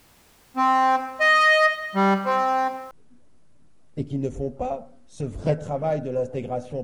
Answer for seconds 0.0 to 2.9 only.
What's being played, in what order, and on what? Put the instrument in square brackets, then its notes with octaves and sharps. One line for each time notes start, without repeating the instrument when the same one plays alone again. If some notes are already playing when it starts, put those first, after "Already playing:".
[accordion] C4
D#5
G3
C4